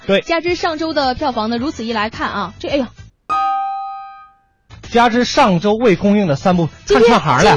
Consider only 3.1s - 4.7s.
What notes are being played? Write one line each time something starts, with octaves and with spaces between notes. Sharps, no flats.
G5 D#6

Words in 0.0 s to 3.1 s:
对加之上周的票房呢，如此一来看啊，这哎呀，